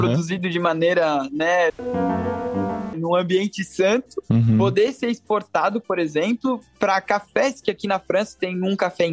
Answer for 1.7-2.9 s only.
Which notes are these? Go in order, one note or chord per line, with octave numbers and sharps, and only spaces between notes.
B3
F#2 A#3
A3
B3
A#3
B3
G2 A#3
A3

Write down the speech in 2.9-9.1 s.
Num ambiente santo, Uhum. poder ser exportado, por exemplo, para cafés que aqui na França tem um café em